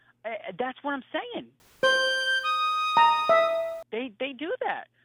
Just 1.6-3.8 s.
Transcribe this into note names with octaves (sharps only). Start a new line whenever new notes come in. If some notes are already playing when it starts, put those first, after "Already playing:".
C5 G6
D#6
A#5
E5